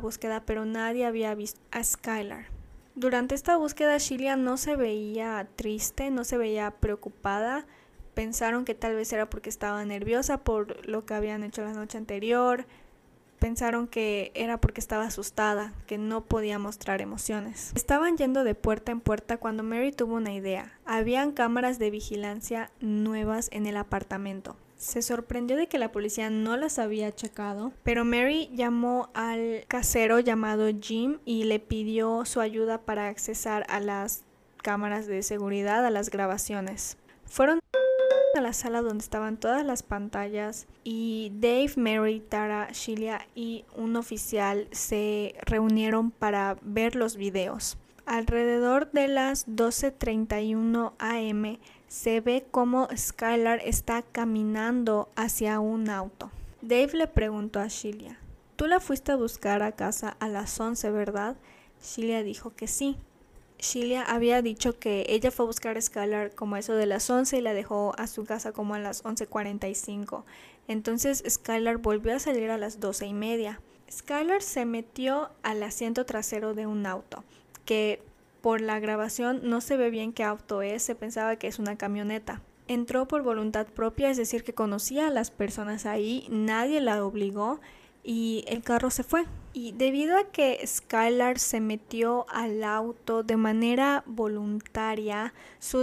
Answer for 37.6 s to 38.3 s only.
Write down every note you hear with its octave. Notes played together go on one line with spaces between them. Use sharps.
C5
C5
C#5